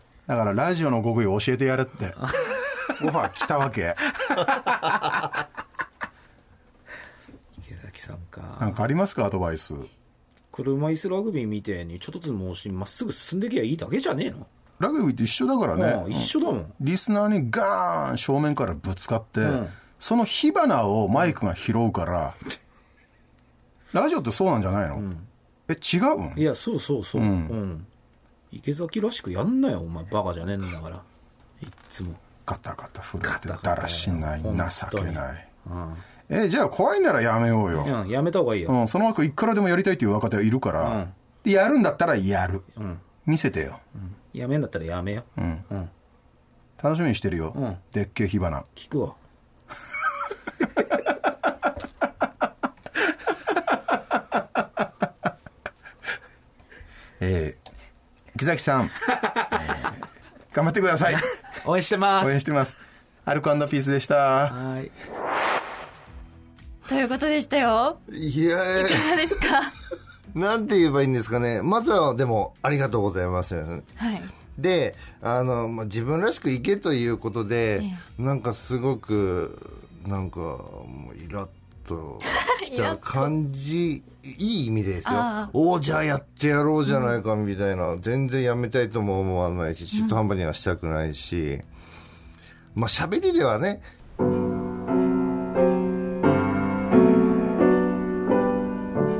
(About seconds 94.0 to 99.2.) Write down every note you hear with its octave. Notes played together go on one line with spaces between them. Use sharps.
G2 D3 F#3 B3
C2 C3 F#3
F#3 C4 G4 C5
G2 D3 G3 C4
C2 B2 F#3 A3
F#3 B3 D4 F#4
B2 G3 D4 G4 B4
D3 F#3 A3 D4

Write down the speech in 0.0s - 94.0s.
だからラジオの極意を教えてやれって。オファー来たわけ。池崎さんか。なんかありますかアドバイス？車椅子ラグビーみてえにちょっとずつもしまっすぐ進んできゃいいだけじゃねえの？ラグビーって一緒だからうんね。一緒だもん。リスナーにガーン正面からぶつかって、んその火花をマイクが拾うから、ラジオってそうなんじゃないの、え、違うん？いや、そうそうそう。ううんん。池崎らしくやんなよ、お前。バカじゃねえんだから。いっつも。ガタガタ震えてだらしない、情けない。うん。え、じゃあ怖いならやめようよ。うん、やめた方がいいよ。うん、その枠いくらでもやりたいっていう若手はいるから、うんでやるんだったらやる。うん。見せてよ。やめんだったらやめよ。うん。うん。楽しみにしてるよ。うんでっけえ火花。聞くわ。えー、木崎さん、 えー頑張ってください。応援してます。応援してます。アルコピースでした。はい。ということでしたよ。いやーいかがですか？なんて言えばいいんですかね。まずは、でも、ありがとうございます。はい。で、あの、まあ、自分らしくいけということで、えなんかすごく、なんか、もうイラッときイラッとた感じ、 いい意味ですよ。おお、じゃあやってやろうじゃないか、みたいな。全然やめたいとも思わないし、中途半端にはしたくないし、まあ、喋りではね、